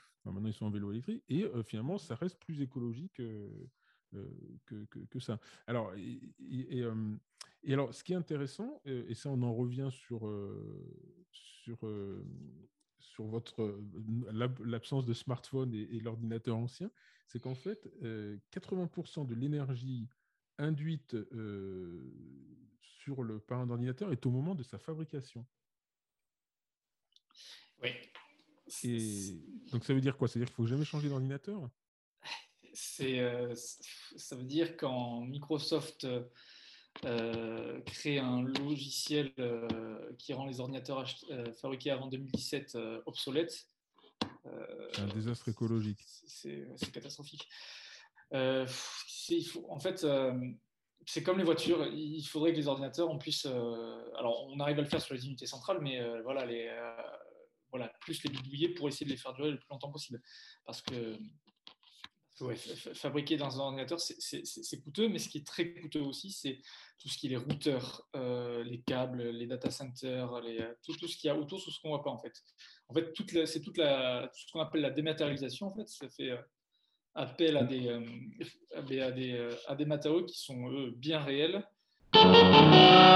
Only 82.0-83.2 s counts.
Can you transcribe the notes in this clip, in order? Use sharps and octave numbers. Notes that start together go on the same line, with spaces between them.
F#2 A4
A#4
D#3 A4
F#4
F#3